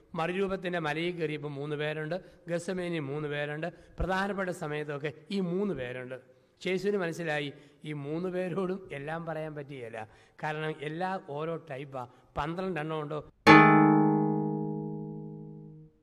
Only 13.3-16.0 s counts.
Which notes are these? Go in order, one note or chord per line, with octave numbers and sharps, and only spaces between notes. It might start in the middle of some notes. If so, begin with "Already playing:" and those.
D#3 G#3 A3 A4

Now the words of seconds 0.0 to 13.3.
മറുരൂപത്തിന്റെ മലയിൽ കയറിയപ്പോൾ മൂന്ന് പേരുണ്ട്. ഗസമേനി മൂന്ന് പേരുണ്ട്. പ്രധാനപ്പെട്ട സമയത്തൊക്കെ ഈ മൂന്ന് പേരുണ്ട്. ശേഷുവിന് മനസ്സിലായി ഈ മൂന്ന് പേരോടും എല്ലാം പറയാൻ പറ്റിയല്ല കാരണം എല്ലാ ഓരോ ടൈപ്പാ പന്ത്രണ്ടെണ്ണം ഉണ്ടോ?